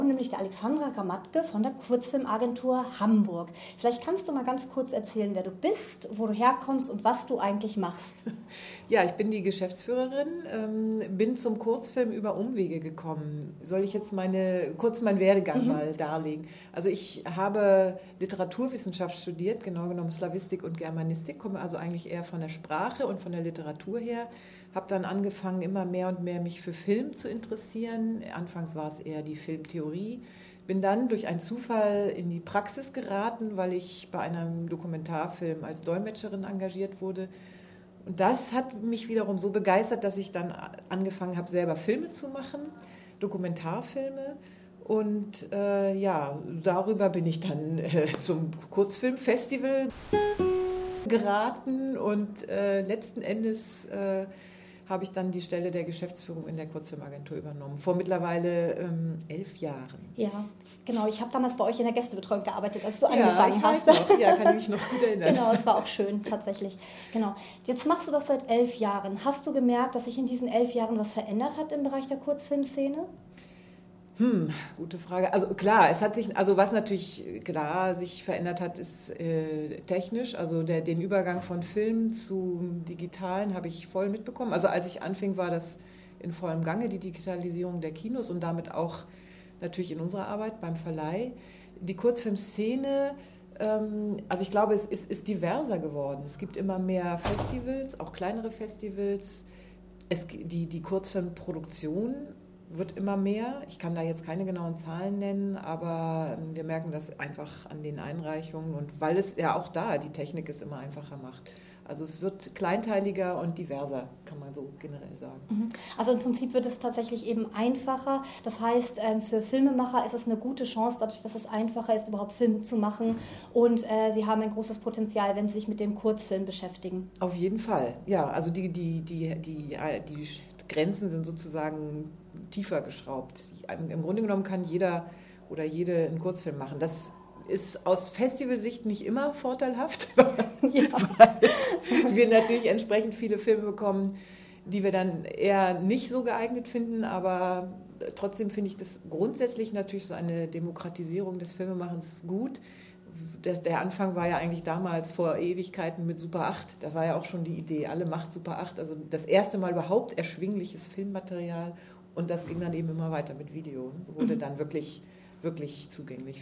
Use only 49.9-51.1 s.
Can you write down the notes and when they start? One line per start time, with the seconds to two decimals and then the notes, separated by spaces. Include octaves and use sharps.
50.13 G#4
50.39 F#4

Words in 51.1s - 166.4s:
geraten und äh, letzten Endes äh, habe ich dann die Stelle der Geschäftsführung in der Kurzfilmagentur übernommen, vor mittlerweile ähm, elf Jahren. Ja, genau. Ich habe damals bei euch in der Gästebetreuung gearbeitet, als du ja, angefangen hast. Noch. Ja, kann ich mich noch gut erinnern. genau, es war auch schön, tatsächlich. Genau. Jetzt machst du das seit elf Jahren. Hast du gemerkt, dass sich in diesen elf Jahren was verändert hat im Bereich der Kurzfilmszene? Hm, gute Frage. Also klar, es hat sich, also was natürlich klar sich verändert hat, ist äh, technisch. Also der, den Übergang von Film zu Digitalen habe ich voll mitbekommen. Also als ich anfing, war das in vollem Gange, die Digitalisierung der Kinos und damit auch natürlich in unserer Arbeit beim Verleih. Die Kurzfilmszene, ähm, also ich glaube, es ist, ist diverser geworden. Es gibt immer mehr Festivals, auch kleinere Festivals. Es, die, die Kurzfilmproduktion wird immer mehr. Ich kann da jetzt keine genauen Zahlen nennen, aber ähm, wir merken das einfach an den Einreichungen und weil es ja auch da die Technik es immer einfacher macht. Also es wird kleinteiliger und diverser, kann man so generell sagen. Mhm. Also im Prinzip wird es tatsächlich eben einfacher. Das heißt, ähm, für Filmemacher ist es eine gute Chance, dadurch, dass es einfacher ist, überhaupt Filme zu machen. Und äh, sie haben ein großes Potenzial, wenn sie sich mit dem Kurzfilm beschäftigen. Auf jeden Fall, ja. Also die, die, die, die, die Grenzen sind sozusagen tiefer geschraubt. Im Grunde genommen kann jeder oder jede einen Kurzfilm machen. Das ist aus Festivalsicht nicht immer vorteilhaft, ja. weil wir natürlich entsprechend viele Filme bekommen, die wir dann eher nicht so geeignet finden, aber trotzdem finde ich das grundsätzlich natürlich so eine Demokratisierung des Filmemachens gut. Der Anfang war ja eigentlich damals vor Ewigkeiten mit Super 8. Das war ja auch schon die Idee, alle macht Super 8. Also das erste Mal überhaupt erschwingliches Filmmaterial und das ging dann eben immer weiter mit Video, wurde mhm. dann wirklich, wirklich zugänglich